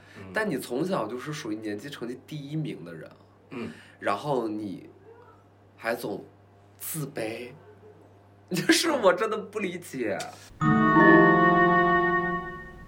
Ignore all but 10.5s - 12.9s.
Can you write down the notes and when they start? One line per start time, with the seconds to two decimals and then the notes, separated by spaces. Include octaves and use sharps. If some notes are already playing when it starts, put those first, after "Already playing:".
10.61 D#3 G3 A3 D#4 F#4 D#6
10.96 F3 E4 G4 D#5